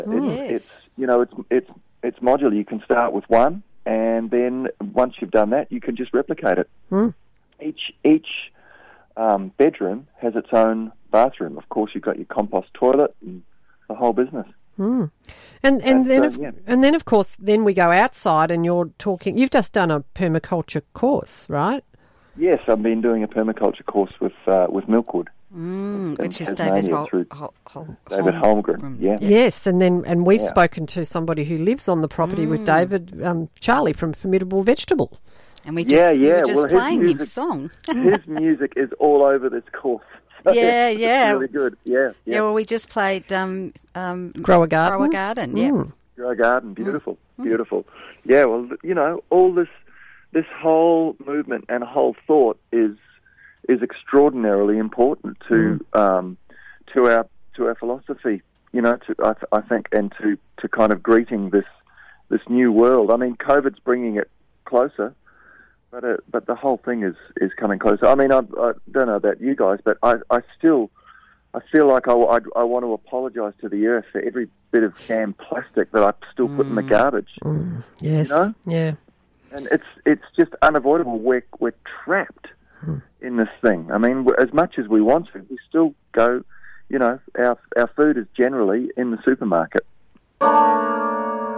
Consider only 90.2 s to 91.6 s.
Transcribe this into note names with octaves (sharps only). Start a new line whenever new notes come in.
A3 A#3 D4 C#5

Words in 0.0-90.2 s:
It's, Yes. it's you know it's it's it's modular. You can start with one, and then once you've done that, you can just replicate it. Mm. Each each um, bedroom has its own bathroom. Of course, you've got your compost toilet and the whole business. Mm. And and And, then of, yeah. and then of course then we go outside and you're talking. You've just done a permaculture course, right? Yes, I've been doing a permaculture course with uh, with Milkwood, Mm, which is Tasmania David Hol- through Hol- Hol- David Holmgren. Yeah. Yes, and then and we've Yeah. spoken to somebody who lives on the property with David um, Charlie from Formidable Vegetable. And we just, Yeah, we yeah, were just well, playing his music- song. His music is all over this course. Yeah, It's yeah. really good. Yeah, Yeah, yeah. well, we just played um, um, Grow a garden. Grow a Garden, yeah. Mm. Grow garden, beautiful, beautiful. Yeah, well, you know, all this this whole movement and whole thought is is extraordinarily important to um, to our to our philosophy. You know, to I, th- I think, and to to kind of greeting this this new world. I mean, COVID's bringing it closer, but uh, but the whole thing is is coming closer. I mean, I, I don't know about you guys, but I I still. I feel like I, I, I want to apologise to the earth for every bit of canned plastic that I still put in the garbage. Yes. You know? Yeah. And it's it's just unavoidable. We're we're trapped in this thing. I mean, as much as we want to, we still go. You know, our our food is generally in the supermarket,